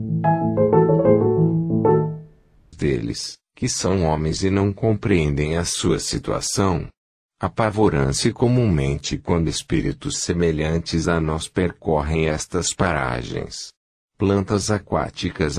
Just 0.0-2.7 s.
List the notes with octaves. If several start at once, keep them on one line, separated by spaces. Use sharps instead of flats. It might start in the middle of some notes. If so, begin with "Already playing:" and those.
Already playing: A2
E3
E3 E5 G#5
A2
A2 G#4 C5
E3 F#4 A4
E3 A4 C#5
C#5
A2 G#4 C5
A2 F#4 A4
E3
E3
A2
D#3 F#4 A4